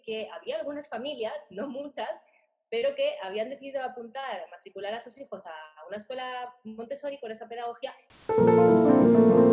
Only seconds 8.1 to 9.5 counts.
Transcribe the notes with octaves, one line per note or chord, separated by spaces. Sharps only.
A4
A#2 F3 A#4
A4
F4
A#2 F3 E4
D4
C4
A#2 F3 A#3
A3
A#2 F3 A#3 C4